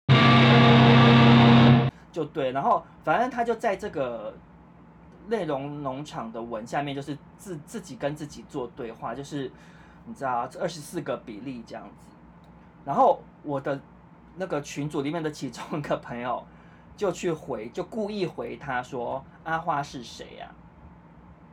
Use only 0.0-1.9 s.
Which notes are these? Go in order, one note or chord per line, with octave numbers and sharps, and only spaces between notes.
C2 A#3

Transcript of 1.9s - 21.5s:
就对，然后反正他就在这个内容农场的文下面，就是自自己跟自己做对话，就是你知道这二十四个比例这样子。然后我的那个群组里面的其中一个朋友就去回，就故意回他说：“阿花是谁呀？”